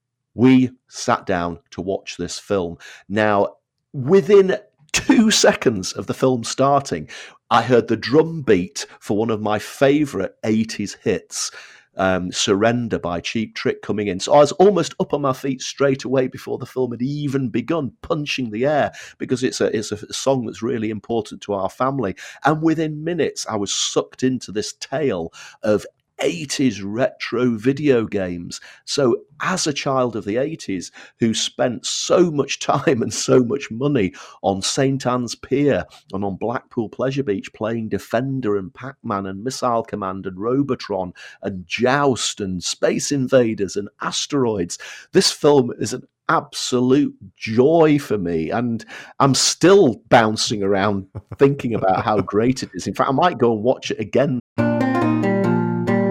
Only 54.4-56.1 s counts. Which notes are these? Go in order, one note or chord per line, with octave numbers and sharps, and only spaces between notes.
A#2 D4
C4
F4
A#2 D#4
G3
A#2 F3
A#2 G3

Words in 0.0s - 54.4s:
we sat down to watch this film. Now, within two seconds of the film starting, I heard the drum beat for one of my favourite 80s hits. Um, Surrender by Cheap Trick coming in. So I was almost up on my feet straight away before the film had even begun, punching the air because it's a it's a song that's really important to our family. And within minutes, I was sucked into this tale of 80s retro video games. So, as a child of the 80s who spent so much time and so much money on St. Anne's Pier and on Blackpool Pleasure Beach playing Defender and Pac Man and Missile Command and Robotron and Joust and Space Invaders and Asteroids, this film is an absolute joy for me and i'm still bouncing around thinking about how great it is in fact i might go and watch it again